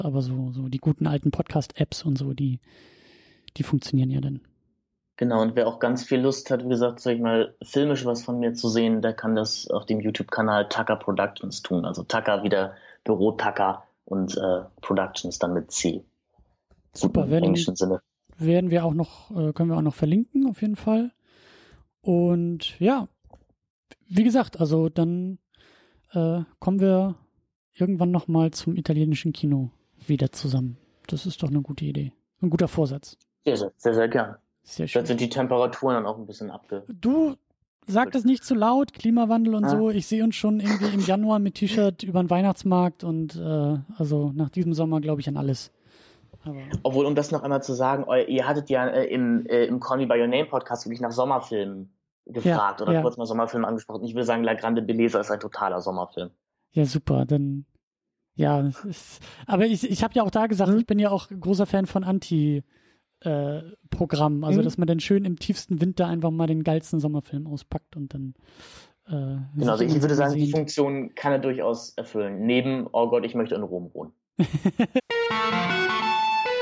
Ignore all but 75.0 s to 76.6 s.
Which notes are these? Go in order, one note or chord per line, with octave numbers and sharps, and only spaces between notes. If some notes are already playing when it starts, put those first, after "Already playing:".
A#4
A3
F3
F#4
A3
A5
B4